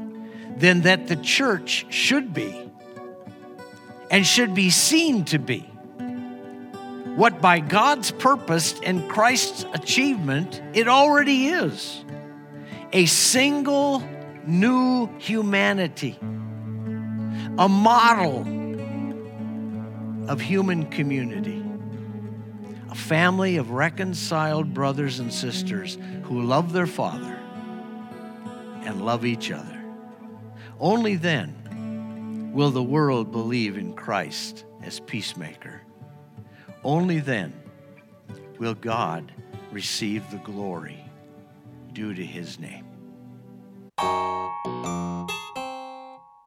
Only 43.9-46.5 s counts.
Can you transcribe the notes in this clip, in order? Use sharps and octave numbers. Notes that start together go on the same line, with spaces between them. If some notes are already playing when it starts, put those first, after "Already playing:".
F#2 D#4 G5 G#5 A#5 C#6
B1
F2 D6
G#4 A5
C4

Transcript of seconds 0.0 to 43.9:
than that the church should be and should be seen to be what by God's purpose and Christ's achievement it already is a single new humanity, a model of human community, a family of reconciled brothers and sisters who love their Father and love each other. Only then will the world believe in Christ as peacemaker. Only then will God receive the glory due to his name.